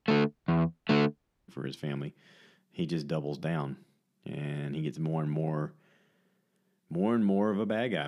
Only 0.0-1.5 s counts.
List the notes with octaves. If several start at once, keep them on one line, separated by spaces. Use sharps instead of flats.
D3 A3
E2
D3 A3